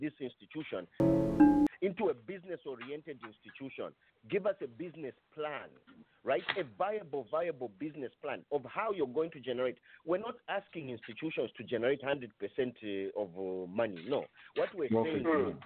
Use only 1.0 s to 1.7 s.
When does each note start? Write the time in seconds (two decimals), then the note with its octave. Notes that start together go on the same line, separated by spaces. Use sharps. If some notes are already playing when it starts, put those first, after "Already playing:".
Already playing: F#2 C#3 F3 A3 C#4 E4
1.40 D4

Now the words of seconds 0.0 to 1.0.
this institution